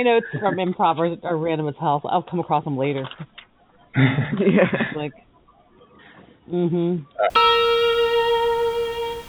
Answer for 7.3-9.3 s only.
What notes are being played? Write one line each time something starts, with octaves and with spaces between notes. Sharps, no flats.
A#4 E6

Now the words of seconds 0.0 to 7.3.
notes from improv are, are random as hell. I'll come across them later. yeah. Like, mhm.